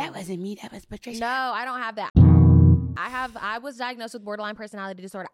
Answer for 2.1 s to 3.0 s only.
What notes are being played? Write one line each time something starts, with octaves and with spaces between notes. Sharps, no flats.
F2 B2 D#3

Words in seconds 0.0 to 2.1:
That wasn't me. That was Patricia. No, I don't have that.